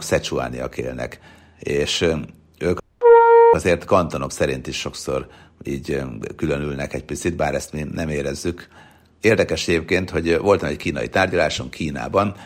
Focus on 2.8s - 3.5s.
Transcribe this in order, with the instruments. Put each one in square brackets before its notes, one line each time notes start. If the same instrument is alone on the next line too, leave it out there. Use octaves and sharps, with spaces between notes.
[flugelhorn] A#4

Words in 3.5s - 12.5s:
azért kantonok szerint is sokszor így különülnek egy picit, bár ezt mi nem érezzük. Érdekes egyébként, hogy voltam egy kínai tárgyaláson Kínában,